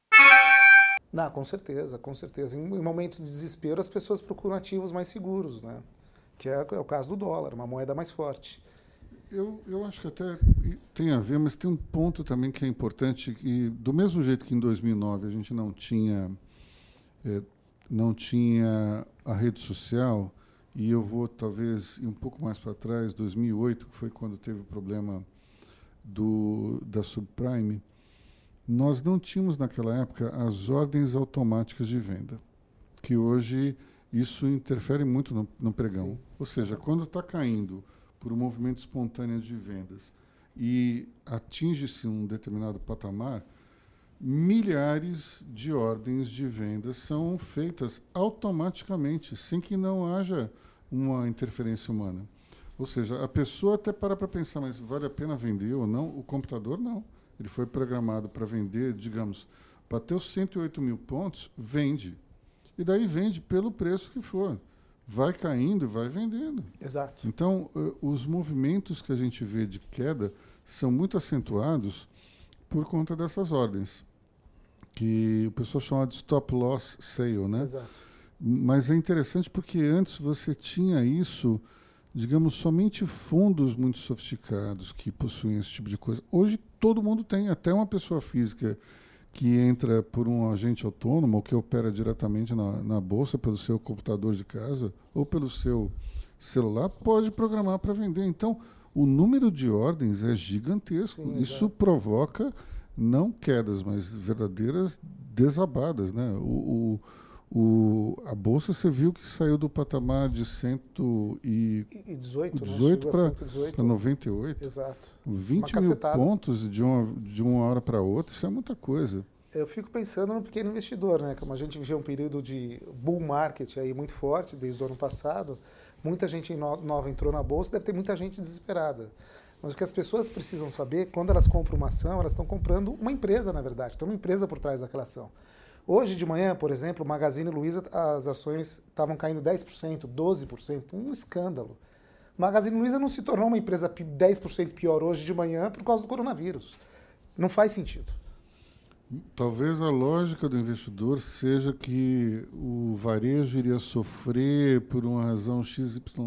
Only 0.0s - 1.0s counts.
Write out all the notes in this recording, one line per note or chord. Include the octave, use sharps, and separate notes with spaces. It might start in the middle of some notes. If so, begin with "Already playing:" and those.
A4
C#4
C#5
G5